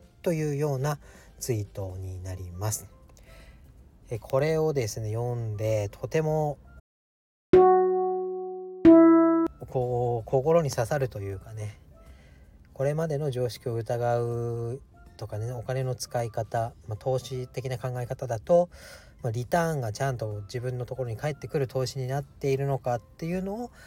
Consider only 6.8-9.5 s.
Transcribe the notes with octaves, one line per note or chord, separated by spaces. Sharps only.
F#4
E4